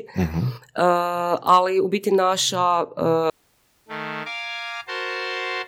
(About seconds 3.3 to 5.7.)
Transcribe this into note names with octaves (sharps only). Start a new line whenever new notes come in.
D#3 A3
F5 G#5 A#5 D6
F#4 A#4 C5 A5 C6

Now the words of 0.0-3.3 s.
E, ali u biti naša, e,